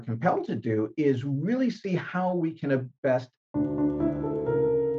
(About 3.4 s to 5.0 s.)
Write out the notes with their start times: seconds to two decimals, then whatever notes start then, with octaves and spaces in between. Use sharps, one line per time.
3.54 D2 D4
3.78 D4
4.00 D2 E4
4.23 A4
4.46 C#3 A#4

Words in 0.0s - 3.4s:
compelled to do is really see how we can best